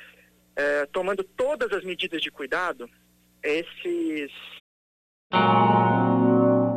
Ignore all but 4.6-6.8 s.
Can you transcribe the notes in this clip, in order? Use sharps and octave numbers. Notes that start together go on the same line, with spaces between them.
G1 A#2 F#3 G#3
A#3 C4 D4 F#4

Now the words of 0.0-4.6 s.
é, tomando todas as medidas de cuidado, esses